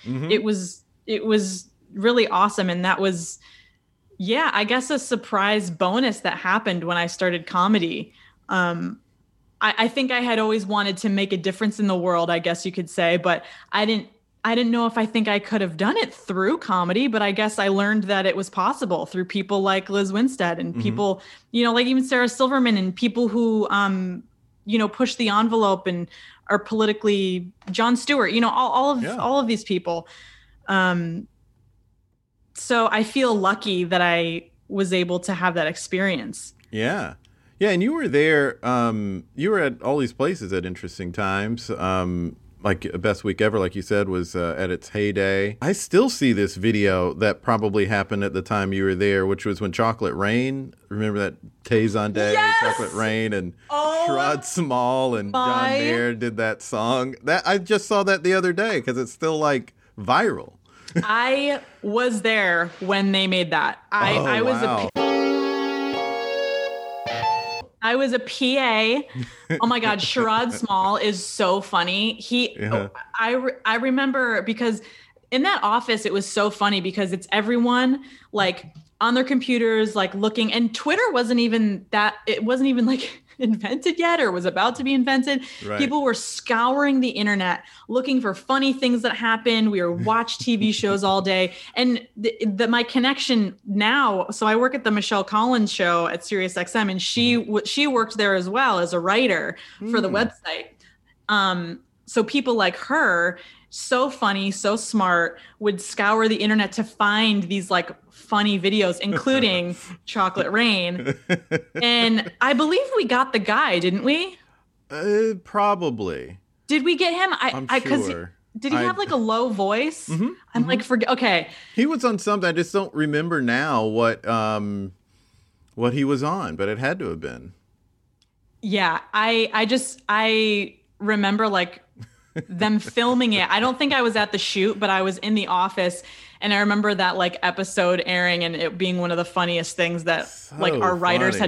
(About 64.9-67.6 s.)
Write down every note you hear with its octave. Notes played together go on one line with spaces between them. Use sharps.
A#3 C#4 G4 A4
A#3 C#5 G#5
D5 F5
A5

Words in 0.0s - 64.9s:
Mhm. It was it was really awesome and that was yeah, I guess a surprise bonus that happened when I started comedy. Um I, I think I had always wanted to make a difference in the world, I guess you could say, but I didn't I didn't know if I think I could have done it through comedy, but I guess I learned that it was possible through people like Liz Winstead and people, you know, like even Sarah Silverman and people who, um, you know, push the envelope and are politically John Stewart, you know, all, all of Yeah. all of these people. Um, so I feel lucky that I was able to have that experience. Yeah. Yeah, and you were there um you were at all these places at interesting times. Um like best week ever like you said was uh, at its heyday. I still see this video that probably happened at the time you were there, which was when Chocolate Rain, remember that Tay Zonday, Yes! Chocolate Rain and Oh Small and John my- Mayer did that song. That I just saw that the other day cuz it's still like viral. I was there when they made that. I, Oh, I was a wow.